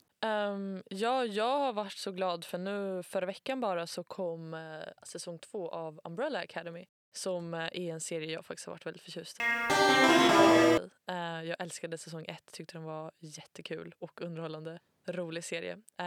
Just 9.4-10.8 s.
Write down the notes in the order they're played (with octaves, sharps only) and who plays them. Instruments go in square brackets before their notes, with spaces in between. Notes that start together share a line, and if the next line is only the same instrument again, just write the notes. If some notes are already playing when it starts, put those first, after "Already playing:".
Already playing: [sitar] A#3
[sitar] D4 [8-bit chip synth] G4
[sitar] C4
[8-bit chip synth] E4
[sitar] A#3 [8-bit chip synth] F4
[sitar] A3
[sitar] G3 [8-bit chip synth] E4
[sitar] A2
A#2